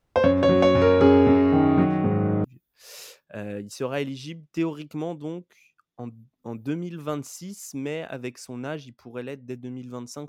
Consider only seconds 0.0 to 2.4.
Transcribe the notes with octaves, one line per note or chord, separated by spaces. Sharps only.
C5
F#2 C#5
C#5
F#3
C#5
F#2
A#4
F#2 G#4
F#2
D#3
F#3 F#4
G#2